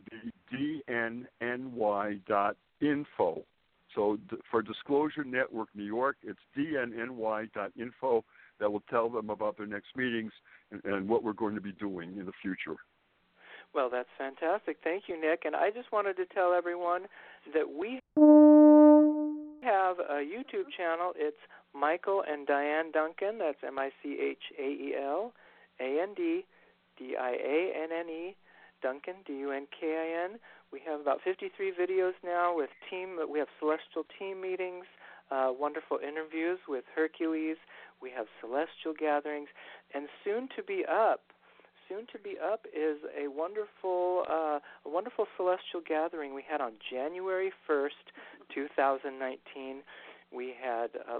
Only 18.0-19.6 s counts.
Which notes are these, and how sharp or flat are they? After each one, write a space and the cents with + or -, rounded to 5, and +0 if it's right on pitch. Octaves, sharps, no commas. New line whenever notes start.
D4 +40